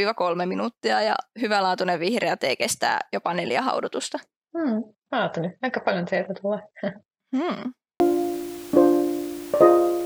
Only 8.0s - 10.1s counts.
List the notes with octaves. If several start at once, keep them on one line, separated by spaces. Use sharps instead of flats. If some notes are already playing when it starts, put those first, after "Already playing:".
Already playing: D4 F4 C5 F5
D4 F4 C5
D5
F4 G#4 C5 D#5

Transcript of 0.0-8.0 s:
2-3 minuuttia ja hyvälaatuinen vihreä tee kestää jopa neljä haudutusta. Hmm, ajattelin. Aika paljon teitä tulee. Hmm,